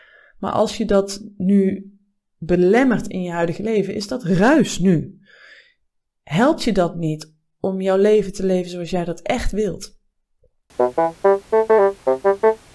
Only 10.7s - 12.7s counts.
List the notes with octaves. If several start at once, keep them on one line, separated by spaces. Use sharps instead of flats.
B2
E3
G3
A3
A3
G3
C3
G3
A3